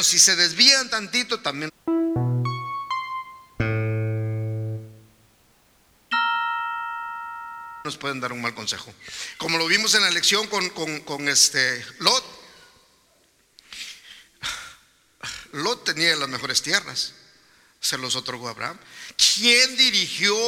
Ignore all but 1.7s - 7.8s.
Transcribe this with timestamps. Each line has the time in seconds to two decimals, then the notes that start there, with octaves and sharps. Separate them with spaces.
1.88 E4
2.16 B2
2.45 C#6
2.91 C6
3.60 A2
6.11 A#5 E6 F6 A#6 E7 G7